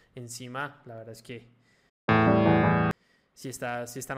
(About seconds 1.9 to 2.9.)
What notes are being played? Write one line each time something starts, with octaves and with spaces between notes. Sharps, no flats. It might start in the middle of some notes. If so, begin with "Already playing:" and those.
E2 A2
G3
E2
E2